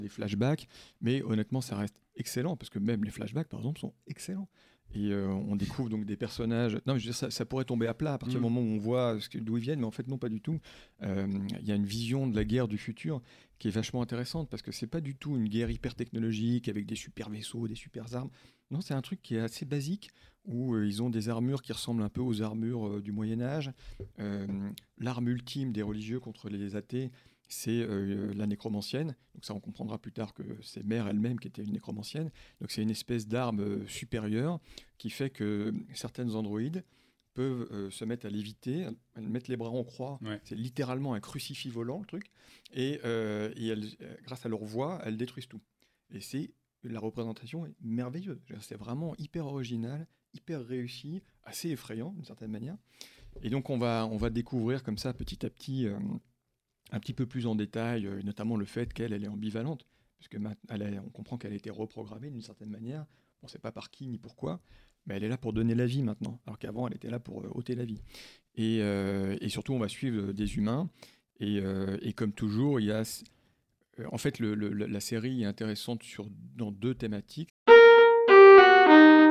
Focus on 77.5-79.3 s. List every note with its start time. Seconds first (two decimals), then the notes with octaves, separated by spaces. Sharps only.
77.67 A#4
78.28 G4
78.57 F#4
78.88 D#4